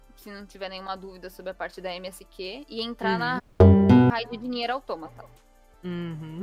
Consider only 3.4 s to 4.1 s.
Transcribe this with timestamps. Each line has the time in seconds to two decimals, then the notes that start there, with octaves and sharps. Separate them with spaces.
3.60 F#2 G3
3.89 B2